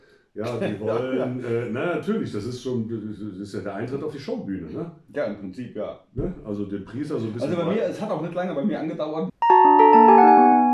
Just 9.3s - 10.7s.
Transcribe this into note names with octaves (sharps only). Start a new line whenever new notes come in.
A#5
F#4 A5
D4
A4 A#5
A#3 A5
G4 G#5
F#5
D#4 G#5
B3
B3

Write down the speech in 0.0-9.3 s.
ja, die wollen, Äh, na natürlich, das ist schon, das ist ja der Eintritt auf die Showbühne, ne? Ja, im Prinzip, ja. ne? Also den Priester so ein bisschen. Also bei mir, es hat auch nicht lange bei mir angedauert.